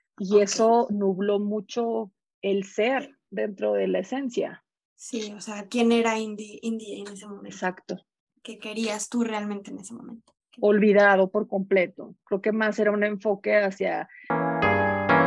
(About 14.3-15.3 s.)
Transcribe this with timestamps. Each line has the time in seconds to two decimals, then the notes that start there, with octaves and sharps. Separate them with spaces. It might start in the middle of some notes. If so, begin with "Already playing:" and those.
Already playing: E3 A#3 C#4
14.62 G2 G#4
15.09 E3 A#3 C#4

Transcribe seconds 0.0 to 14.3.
Y eso nubló mucho el ser dentro de la esencia. Sí, o sea, ¿quién era Indy, en ese momento? Exacto. ¿Qué querías tú realmente en ese momento? Olvidado por completo. Creo que más era un enfoque hacia,